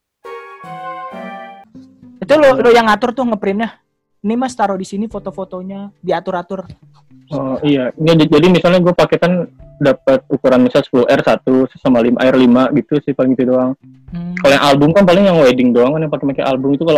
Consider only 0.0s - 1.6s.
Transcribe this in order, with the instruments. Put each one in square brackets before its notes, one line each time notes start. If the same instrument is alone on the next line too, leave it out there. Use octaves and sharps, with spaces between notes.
[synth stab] G4 A#4 [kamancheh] G#5 [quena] C#6
[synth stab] E3 [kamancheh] C5 [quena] F#5
[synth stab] F#3 G3 A#3 [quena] D5 [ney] E5 [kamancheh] G5